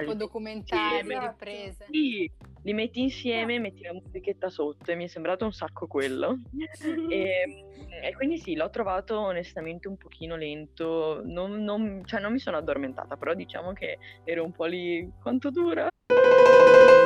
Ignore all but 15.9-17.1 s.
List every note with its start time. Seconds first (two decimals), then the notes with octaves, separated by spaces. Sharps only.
16.10 B4
16.17 C5
16.24 B4
16.31 C5
16.38 B4
16.46 C5
16.53 B4
16.60 C5
16.67 B4
16.74 C5
16.81 B4
16.88 C5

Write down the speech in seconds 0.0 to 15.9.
Sì, tipo documentari, riprese. Sì, li metti insieme metti la musichetta sotto e mi è sembrato un sacco quello. e, e, quindi sì, l'ho trovato onestamente un pochino lento, non, non, cioè non mi sono addormentata, però diciamo che ero un po' lì, quanto dura?